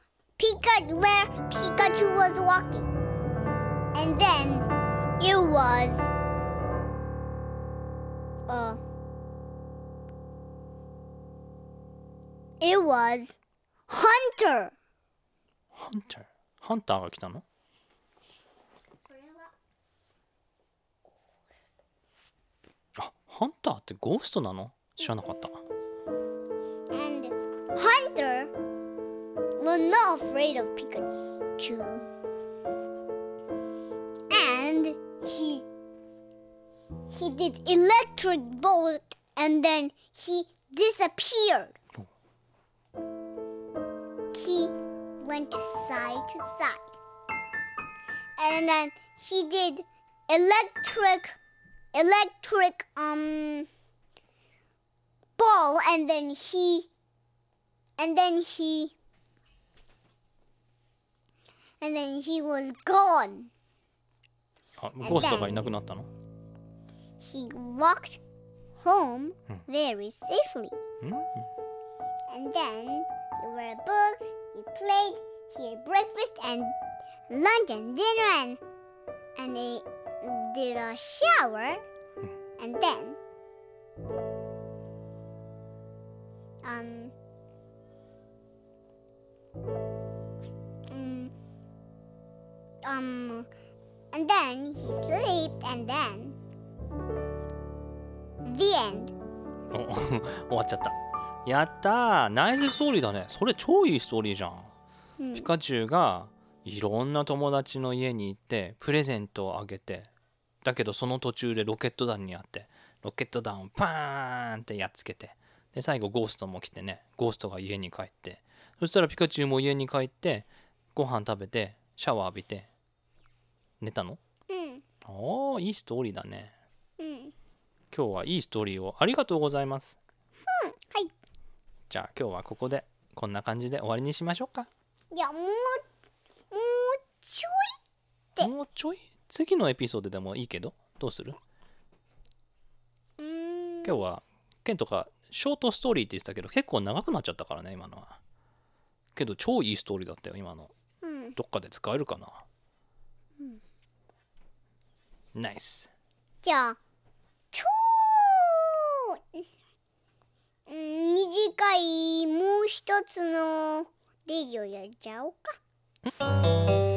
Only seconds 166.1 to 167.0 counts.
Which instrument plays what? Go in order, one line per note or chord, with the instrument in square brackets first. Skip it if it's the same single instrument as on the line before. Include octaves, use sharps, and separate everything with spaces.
[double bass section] G2 [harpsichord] C#4
[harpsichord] E3
G3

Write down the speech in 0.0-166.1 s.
Pikachu where Pikachu was walking. And then it was uh it was Hunter. ハンター。ハンターが来たのあハンターってゴーストなの知らなかった Hunter was not afraid of Pikachu. And he he did electric bolt and then he disappeared. He went side to side. And then he did electric electric um ball and then he and then he and then he was gone あゴーストがいなくなったの he walked home very safely and then he read books he played he ate breakfast and lunch and dinner and and he did a shower and then um um um and then he slept and then the end. お 終わっちゃった。やったー。ナイスストーリーだね。それ超いいストーリーじゃん、うん。ピカチュウがいろんな友達の家に行ってプレゼントをあげて。だけどその途中でロケット弾にあって。ロケット弾をパーンってやっつけて。で最後ゴーストも来てね。ゴーストが家に帰って。そしたらピカチュウも家に帰ってご飯食べてシャワー浴びて寝たの？うん。おーいいストーリーだね。うん。今日はいいストーリーをありがとうございます。はい。じゃあ今日はここでこんな感じで終わりにしましょうか。いやもうもうちょいでもうちょい？次のエピソードでもいいけど？どうする？うーん。今日はケンとかショートストーリーって言ってたけど結構長くなっちゃったからね今のは。けど超いいストーリーだったよ今の。うん。どっかで使えるかな？ナイスじゃあ超うん短いもう一つのレジをやっちゃおうか。